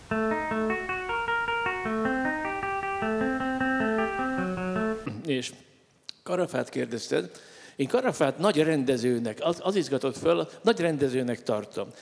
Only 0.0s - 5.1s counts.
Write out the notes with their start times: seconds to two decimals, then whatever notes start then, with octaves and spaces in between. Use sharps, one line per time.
0.11 A3
0.31 D#4
0.51 A3
0.70 F#4
0.89 F#4
1.09 A#4
1.28 A#4
1.48 A#4
1.66 F#4
1.85 A3
2.05 C4
2.25 D#4
2.45 G4
2.63 G4
2.83 G4
3.02 A3
3.21 C4
3.40 C4
3.61 C4
3.80 A3
3.98 G4
4.19 C4
4.38 F#3
4.57 F#3
4.76 A3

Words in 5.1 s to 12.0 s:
és Karafát kérdezted, én Karafát nagy rendezőnek, az, az izgatott föl, nagy rendezőnek tartom.